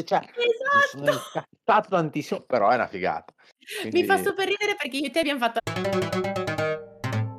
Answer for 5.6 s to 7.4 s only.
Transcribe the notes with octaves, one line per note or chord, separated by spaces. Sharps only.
E3
F#3
G3
F#3
E3
F#3
G3
F#3
D#3
D#3
C3
A2